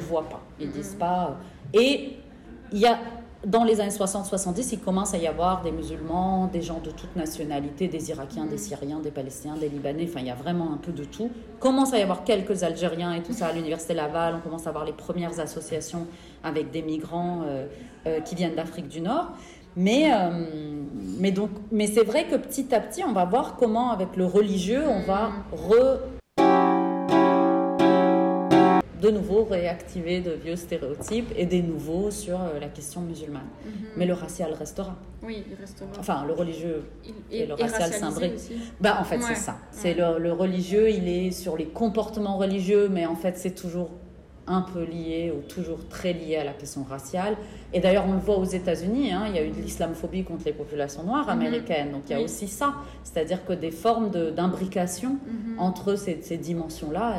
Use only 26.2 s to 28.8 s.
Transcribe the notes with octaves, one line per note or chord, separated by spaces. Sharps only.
F#3 C#4 E4 G4
F#3 C#4 E4 G4
F#3 C#4 E4 G4
F#3 C#4 E4 G4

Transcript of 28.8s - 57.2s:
de nouveau réactiver de vieux stéréotypes et des nouveaux sur euh, la question musulmane. Mais le racial restera. Oui, il restera. Enfin, le religieux Il- et le racial aussi. Bah, en fait, Ouais. c'est ça. C'est le, le religieux, il est sur les comportements religieux, mais en fait, c'est toujours un peu lié ou toujours très lié à la question raciale. Et d'ailleurs, on le voit aux États-Unis, hein, il y a eu de l'islamophobie contre les populations noires américaines. Donc, il y a Oui. aussi ça. C'est-à-dire que des formes de- d'imbrication entre ces, ces dimensions-là,